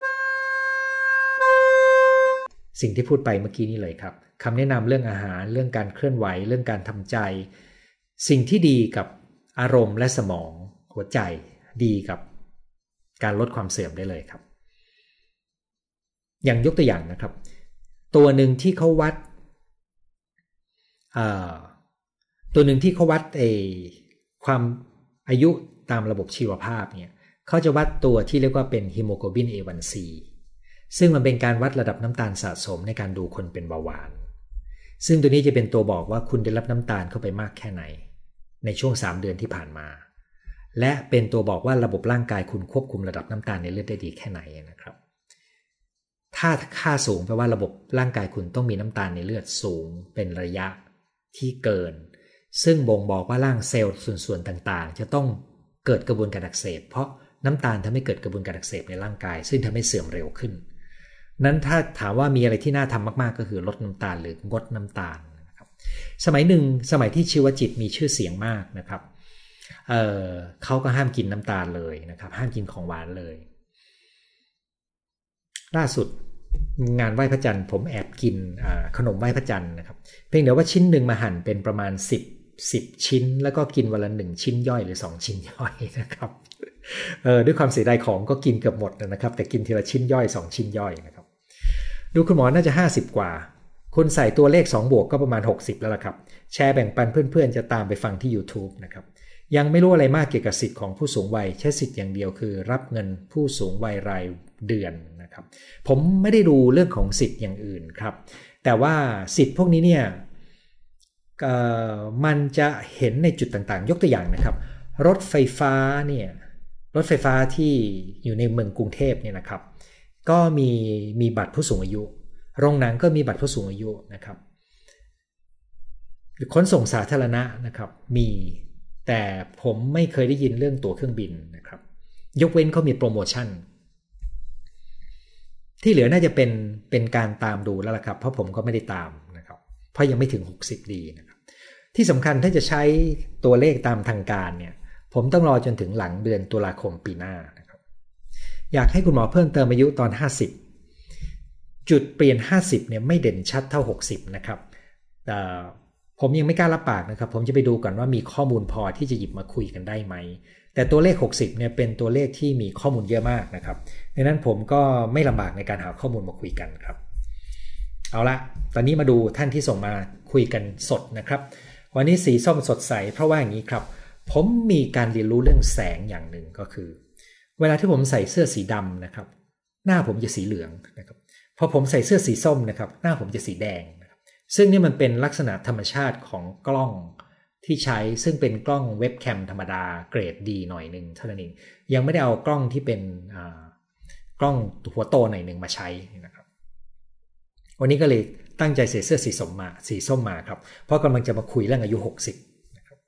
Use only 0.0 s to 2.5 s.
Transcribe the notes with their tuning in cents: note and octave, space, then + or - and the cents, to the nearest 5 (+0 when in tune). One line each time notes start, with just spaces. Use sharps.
C5 +30
C5 +5